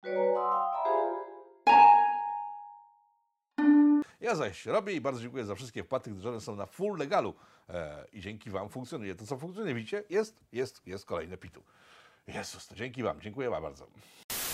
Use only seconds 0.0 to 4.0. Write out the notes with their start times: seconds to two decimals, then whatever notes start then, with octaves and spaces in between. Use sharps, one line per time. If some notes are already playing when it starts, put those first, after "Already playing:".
0.03 G3 F#4 B4 C#5 D5
0.16 G#5 A#5
0.35 F#5 C6 D#6 E6
0.52 F5 G5
0.72 D5 E5 G#5 A#5 B5
0.85 F4 G4 G#4 C5 F5
1.67 G#5 A#5
3.58 D4